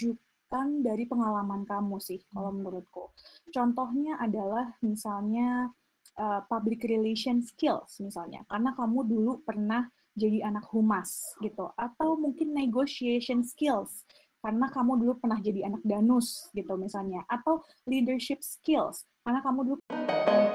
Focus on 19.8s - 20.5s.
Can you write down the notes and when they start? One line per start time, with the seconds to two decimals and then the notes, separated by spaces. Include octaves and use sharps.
19.90 B3 D#4
20.08 D#3 D#5 F#5
20.27 G#3 B3 D#5 F#5